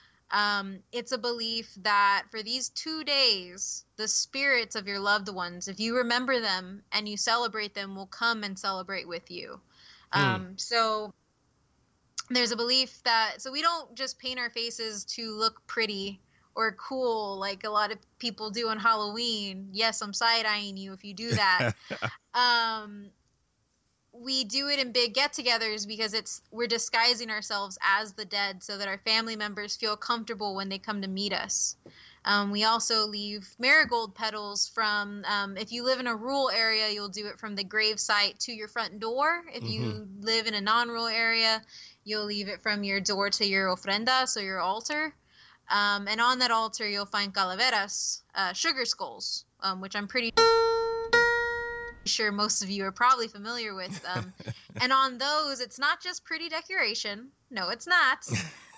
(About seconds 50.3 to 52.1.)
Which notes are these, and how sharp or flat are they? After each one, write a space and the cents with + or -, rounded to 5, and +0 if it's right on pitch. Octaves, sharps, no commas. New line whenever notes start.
A#4 -40
A#4 +25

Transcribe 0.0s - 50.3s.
Um, it's a belief that for these two days, the spirits of your loved ones, if you remember them and you celebrate them, will come and celebrate with you. Um, so there's a belief that so we don't just paint our faces to look pretty or cool like a lot of people do on Halloween. Yes, I'm side eyeing you if you do that. um, we do it in big get-togethers because it's we're disguising ourselves as the dead so that our family members feel comfortable when they come to meet us. Um, we also leave marigold petals from. Um, if you live in a rural area, you'll do it from the grave site to your front door. If you live in a non-rural area, you'll leave it from your door to your ofrenda, so your altar. Um, and on that altar, you'll find calaveras, uh, sugar skulls, um, which I'm pretty